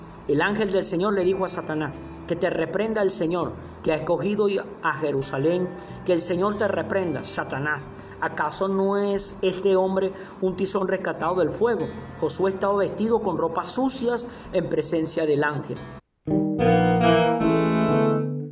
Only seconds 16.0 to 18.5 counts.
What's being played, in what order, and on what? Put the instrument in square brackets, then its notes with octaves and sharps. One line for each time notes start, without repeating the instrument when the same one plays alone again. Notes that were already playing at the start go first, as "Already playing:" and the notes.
[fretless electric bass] D#3 G3
[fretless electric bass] A#1 [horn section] D#3 A#3 B3
[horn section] E3 A#3
[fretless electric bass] A1 A2 [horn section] E3 G#3 A3
[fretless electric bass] D3 B3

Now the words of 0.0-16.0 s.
El ángel del Señor le dijo a Satanás, que te reprenda el Señor, que ha escogido a Jerusalén, que el Señor te reprenda, Satanás. ¿Acaso no es este hombre un tizón rescatado del fuego? Josué estaba vestido con ropas sucias en presencia del ángel.